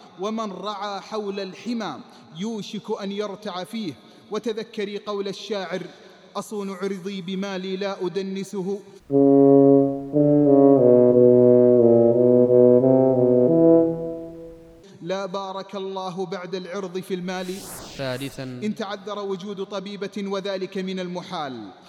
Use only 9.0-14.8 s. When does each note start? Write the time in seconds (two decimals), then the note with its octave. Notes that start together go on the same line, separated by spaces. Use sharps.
9.12 C#3
10.13 D3
10.46 C#3
10.80 B2
11.13 B2
11.80 A#2
12.13 B2
12.48 B2
12.81 C3
13.14 B2
13.48 E3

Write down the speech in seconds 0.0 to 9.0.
ومن رعى حول الحمى يوشك أن يرتع فيه. وتذكري قول الشاعر أصون عرضي بمالي لا أدنسه